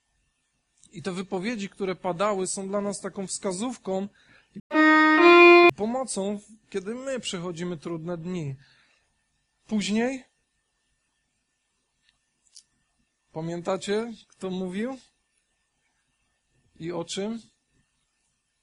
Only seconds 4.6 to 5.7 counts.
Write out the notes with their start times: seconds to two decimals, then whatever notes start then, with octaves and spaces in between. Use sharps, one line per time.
4.72 D#4
5.20 F4